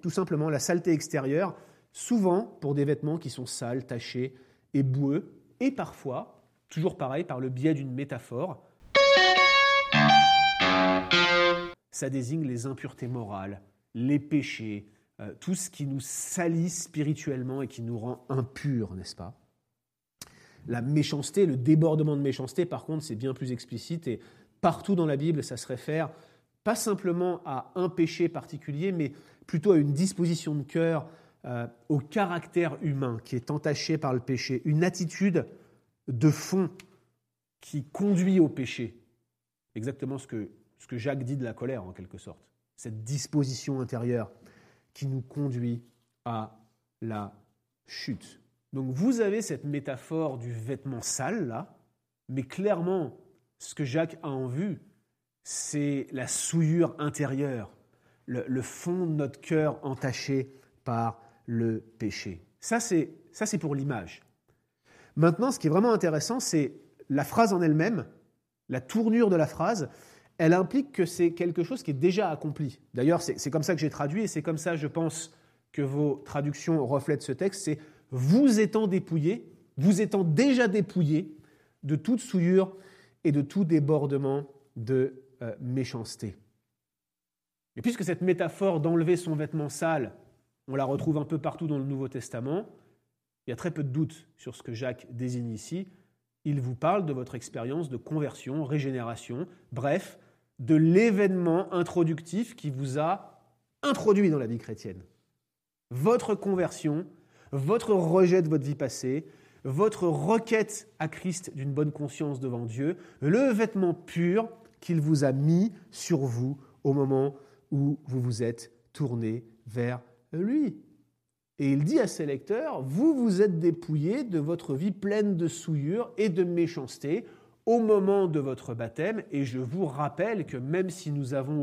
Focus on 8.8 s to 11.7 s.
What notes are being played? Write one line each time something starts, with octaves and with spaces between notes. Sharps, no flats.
C#5
F#4
C#5
D2
G5
F#2
F3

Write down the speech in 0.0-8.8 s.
tout simplement la saleté extérieure, souvent pour des vêtements qui sont sales, tachés et boueux, et parfois, toujours pareil, par le biais d'une métaphore,